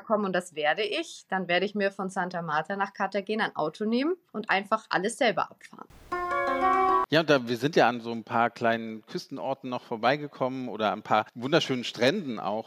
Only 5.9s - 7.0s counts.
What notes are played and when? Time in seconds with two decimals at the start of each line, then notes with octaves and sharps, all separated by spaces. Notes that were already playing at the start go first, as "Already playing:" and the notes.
6.12 F4
6.31 C#5
6.47 C4
6.61 F#4
6.73 F#4
6.89 E4